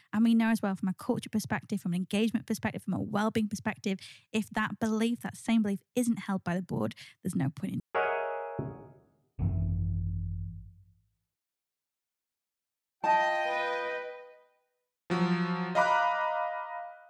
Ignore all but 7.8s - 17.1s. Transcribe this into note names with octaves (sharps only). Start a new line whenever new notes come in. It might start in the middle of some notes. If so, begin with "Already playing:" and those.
G#4 A#4 C#5 D#5 E5 F#5
G#1 F#2 E3
F4 D#5 G5 A5
B4
F3 F#3
D#5 F5 A#5 B5 D6 F#6